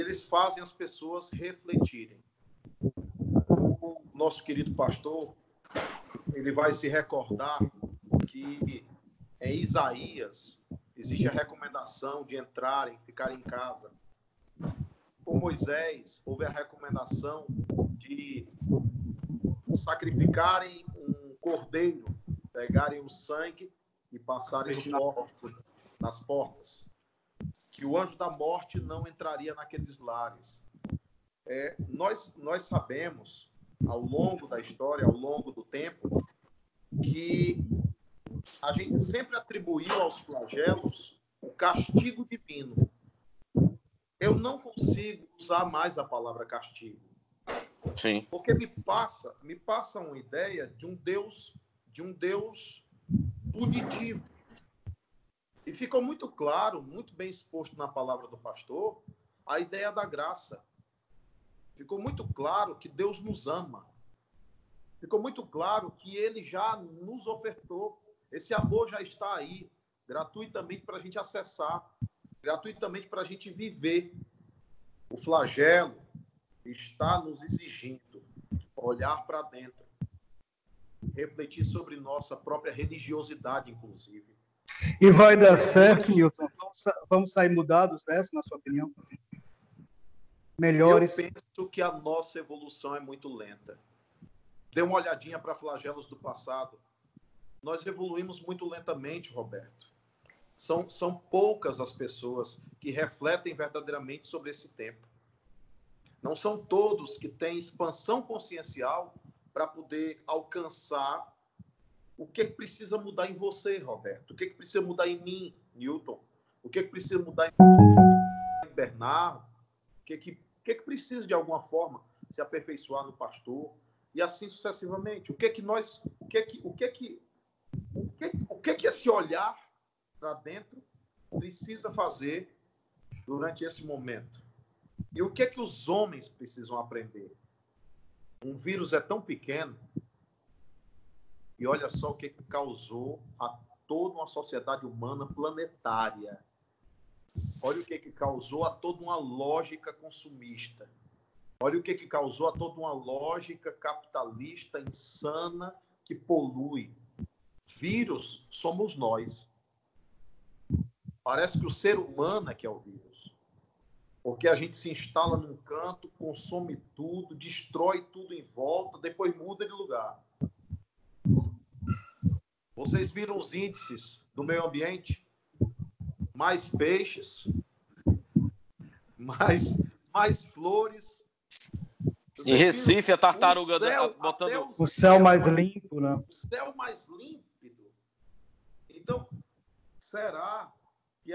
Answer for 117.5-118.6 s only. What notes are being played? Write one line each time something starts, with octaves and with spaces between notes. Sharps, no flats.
F#3 F#5
G#2 G#5
F#3 F#5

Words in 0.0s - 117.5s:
eles fazem as pessoas refletirem. O nosso querido pastor, ele vai se recordar que em Isaías existe a recomendação de entrarem, ficarem em casa. Com Moisés, houve a recomendação de sacrificarem um cordeiro, pegarem o sangue e passarem no pórtico, nas portas. Que o anjo da morte não entraria naqueles lares. É, nós, nós sabemos, ao longo da história, ao longo do tempo, que a gente sempre atribuiu aos flagelos o castigo divino. Eu não consigo usar mais a palavra castigo. Sim. Porque me passa, me passa uma ideia de um Deus, de um Deus punitivo. E ficou muito claro, muito bem exposto na palavra do pastor, a ideia da graça. Ficou muito claro que Deus nos ama. Ficou muito claro que ele já nos ofertou. Esse amor já está aí, gratuitamente para a gente acessar, gratuitamente para a gente viver. O flagelo está nos exigindo olhar para dentro, refletir sobre nossa própria religiosidade, inclusive. E vai dar certo, Newton? Vamos, vamos sair mudados dessa, na sua opinião? Melhores? Eu penso que a nossa evolução é muito lenta. Dê uma olhadinha para flagelos do passado. Nós evoluímos muito lentamente, Roberto. São, são poucas as pessoas que refletem verdadeiramente sobre esse tempo. Não são todos que têm expansão consciencial para poder alcançar o que, que precisa mudar em você, Roberto? O que, que precisa mudar em mim, Newton? O que, que precisa mudar